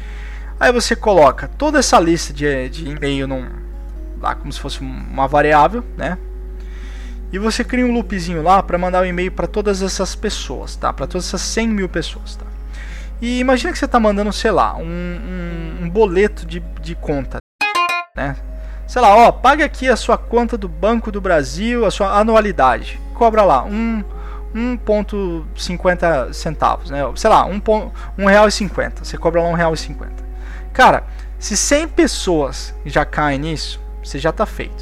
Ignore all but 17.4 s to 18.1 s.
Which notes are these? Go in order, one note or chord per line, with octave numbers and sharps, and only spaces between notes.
G#4
F4
F4